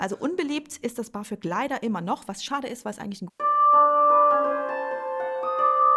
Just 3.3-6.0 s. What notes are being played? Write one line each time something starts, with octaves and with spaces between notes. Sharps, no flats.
D5
D4
B4
C#4
C5
A5
C5
F#5
D#6
D5